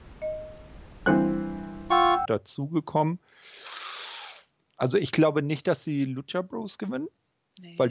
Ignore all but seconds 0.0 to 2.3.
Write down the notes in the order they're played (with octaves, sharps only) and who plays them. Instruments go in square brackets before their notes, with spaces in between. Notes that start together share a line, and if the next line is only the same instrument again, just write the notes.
[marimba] D#5
[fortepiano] E3 C4 F#6 [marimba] G3 D4 E4
[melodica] F4 C#6 [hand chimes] F#5 G5 E6